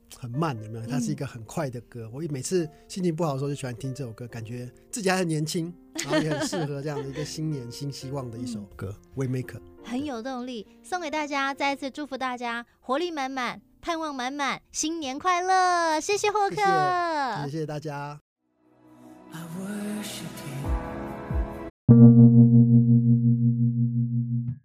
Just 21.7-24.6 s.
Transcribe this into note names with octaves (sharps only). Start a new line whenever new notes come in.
B2 A#3